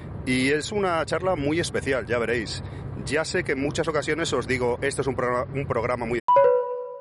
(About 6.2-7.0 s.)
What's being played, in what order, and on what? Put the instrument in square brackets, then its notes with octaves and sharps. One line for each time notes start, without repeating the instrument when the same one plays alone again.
[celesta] B5
C#5
B4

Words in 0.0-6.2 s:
y es una charla muy especial, ya veréis. Ya sé que en muchas ocasiones os digo, esto es un, programa, un programa muy